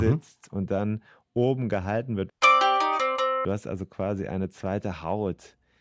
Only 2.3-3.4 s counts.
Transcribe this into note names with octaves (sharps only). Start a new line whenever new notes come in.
C4 D5 D6
G4
D#4
C4
C4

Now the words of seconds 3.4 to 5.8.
Du hast also quasi eine zweite Haut.